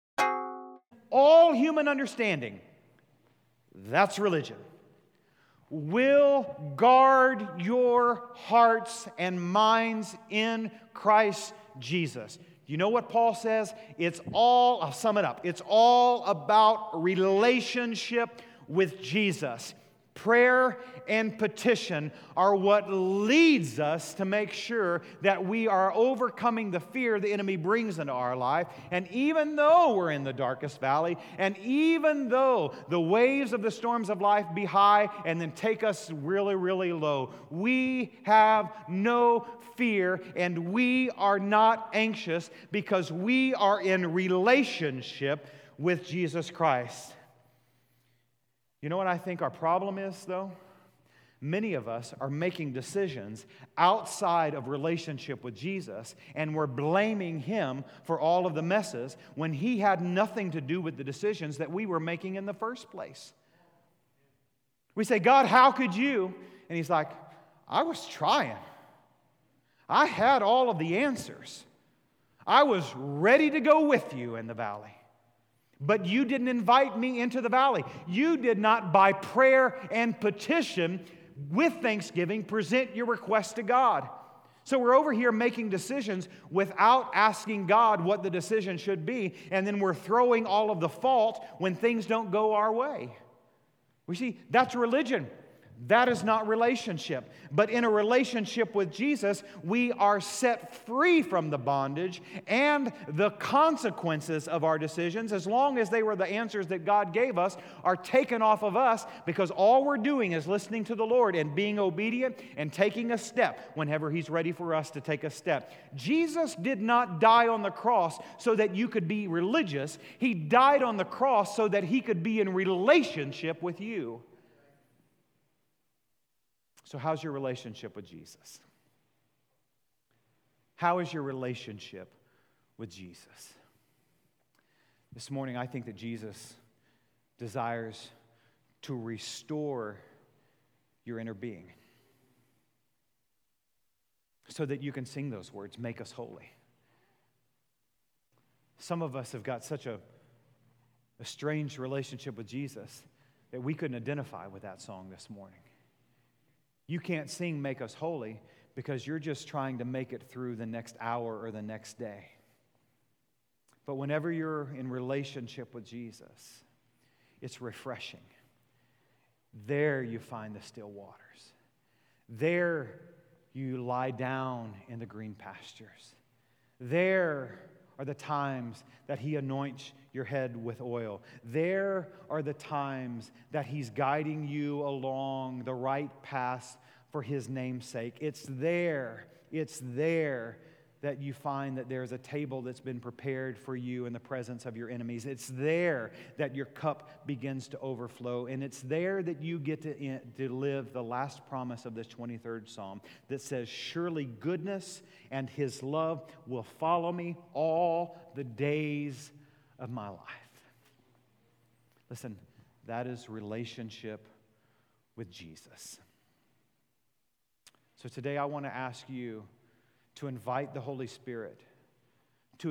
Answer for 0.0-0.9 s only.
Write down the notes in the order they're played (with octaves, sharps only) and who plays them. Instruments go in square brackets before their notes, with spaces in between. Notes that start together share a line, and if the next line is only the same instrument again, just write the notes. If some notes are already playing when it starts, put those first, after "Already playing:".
[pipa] C4 F#4 G#4